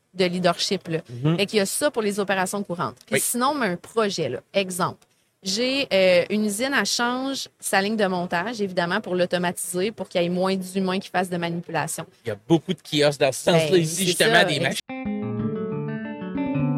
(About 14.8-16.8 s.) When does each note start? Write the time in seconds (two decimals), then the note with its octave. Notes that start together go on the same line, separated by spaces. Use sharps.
14.89 C4
15.05 G#3 C4
15.22 A#2
15.39 D3 A3
15.56 F#3
15.72 D3
15.88 A3
16.05 D4
16.21 F#3
16.35 C#4 D4
16.46 C4
16.55 D3 B3